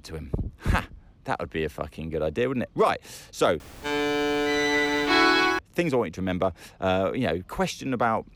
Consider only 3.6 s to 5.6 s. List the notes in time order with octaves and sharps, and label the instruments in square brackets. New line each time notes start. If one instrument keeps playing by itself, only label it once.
[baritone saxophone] D3
[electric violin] B6
[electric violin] E4 G#5 [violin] F#4